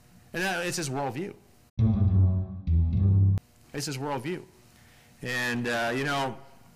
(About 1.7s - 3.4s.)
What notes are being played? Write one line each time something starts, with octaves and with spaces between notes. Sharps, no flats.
A2
G2
F#2
E2
F#2
G2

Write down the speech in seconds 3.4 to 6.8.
It's his worldview. And, uh, you know,